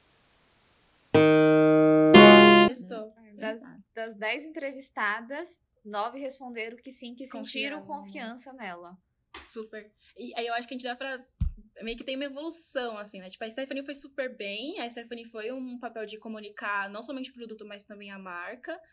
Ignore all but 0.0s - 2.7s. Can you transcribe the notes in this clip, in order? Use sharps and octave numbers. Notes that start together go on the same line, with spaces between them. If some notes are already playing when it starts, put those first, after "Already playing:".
D#3
G#3 F4 F#4